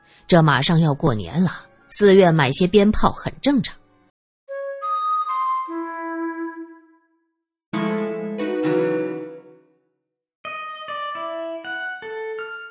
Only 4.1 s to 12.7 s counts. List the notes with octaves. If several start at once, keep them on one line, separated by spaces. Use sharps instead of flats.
C#5
D#6
C6
E4
F3 G#3 A3 E4 A4
D#4 F#4 B4
C#3 E3 F#3
D#5
D5
E4
F#5
A4
F6